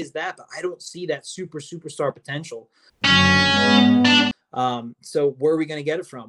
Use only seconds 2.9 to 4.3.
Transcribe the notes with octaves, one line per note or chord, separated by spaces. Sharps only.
F#1 F#2 D3 C#4
G#2 G#3 B3
D4